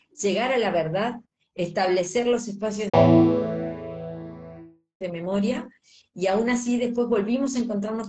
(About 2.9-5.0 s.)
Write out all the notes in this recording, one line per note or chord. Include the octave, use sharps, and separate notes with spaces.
E2 A2 E3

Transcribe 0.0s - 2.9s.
llegar a la verdad, establecer los espacios